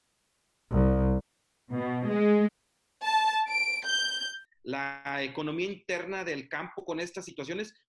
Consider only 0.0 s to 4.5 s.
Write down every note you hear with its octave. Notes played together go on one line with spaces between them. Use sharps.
C2
B2
G#3
A5
D7
G6